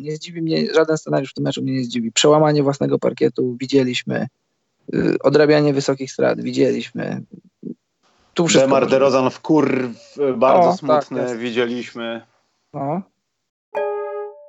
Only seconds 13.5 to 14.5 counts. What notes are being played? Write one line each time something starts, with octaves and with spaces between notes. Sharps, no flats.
G#4 D5 A5